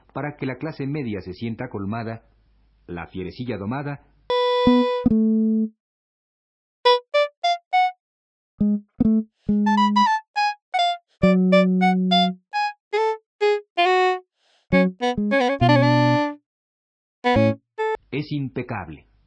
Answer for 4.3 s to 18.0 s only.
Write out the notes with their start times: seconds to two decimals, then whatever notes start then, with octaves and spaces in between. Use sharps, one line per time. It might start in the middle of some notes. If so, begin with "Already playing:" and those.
Already playing: B4
4.67 B3
5.06 B3
5.10 A3
6.85 B4
7.14 D5
7.44 F5
7.73 F#5
8.61 G#3
9.00 B3
9.05 A3
9.49 G#3
9.66 A5
9.77 B5
9.96 B5
10.07 A5
10.36 G#5
10.74 F#5
10.79 F5
11.22 F#3 D5
11.52 D5
11.82 F#5
12.11 F5
12.54 G#5
12.93 G#4
12.98 A4
13.42 G#4
13.78 F4
13.86 F#4
14.73 F#3 C#4
15.02 B3
15.17 G#3
15.32 C#4
15.40 B3
15.49 C#4
15.61 B2 F4
15.69 D4
15.76 C#4
15.83 D4
17.25 B3
17.35 A2 C#4
17.79 A4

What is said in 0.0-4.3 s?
para que la clase media se sienta colmada, la fierecilla domada